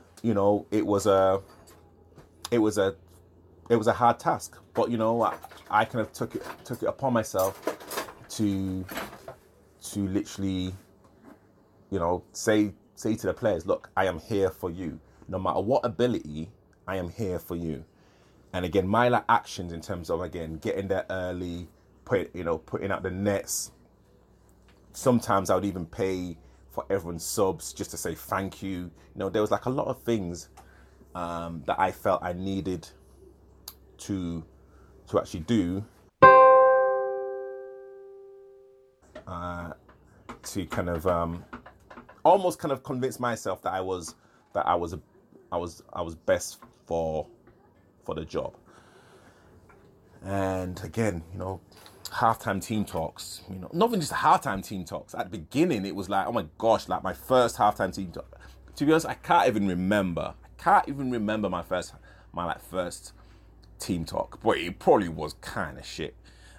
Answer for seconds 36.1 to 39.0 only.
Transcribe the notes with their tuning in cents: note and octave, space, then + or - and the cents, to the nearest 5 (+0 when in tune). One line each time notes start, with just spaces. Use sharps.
G4 +5 C5 +0